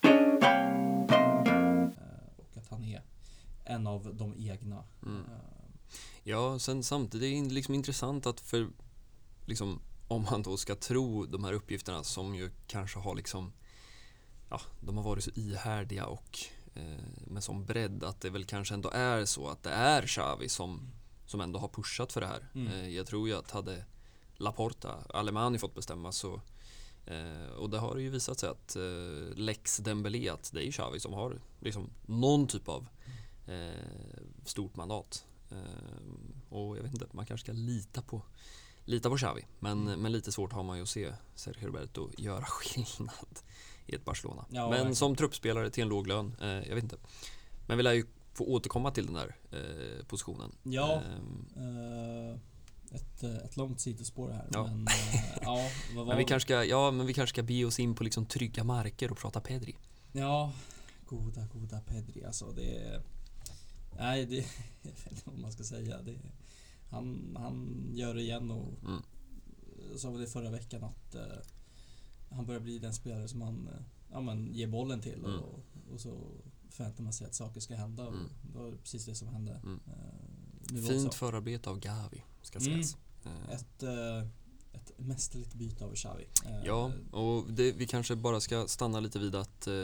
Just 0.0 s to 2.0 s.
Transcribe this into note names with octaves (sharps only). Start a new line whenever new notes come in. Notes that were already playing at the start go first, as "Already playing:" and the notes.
C#4 D4 G#4 C#5 D#5
C2 A#3 C#5 F5 G5 B5
B1 C3 A#3 D#5 C6
F2 A#3